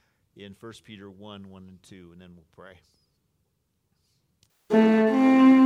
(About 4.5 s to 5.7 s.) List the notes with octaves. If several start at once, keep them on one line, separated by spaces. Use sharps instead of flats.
A3
C4